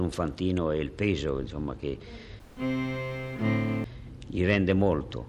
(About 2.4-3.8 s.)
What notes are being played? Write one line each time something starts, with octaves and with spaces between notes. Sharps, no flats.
C3 C4
A2 D3 C4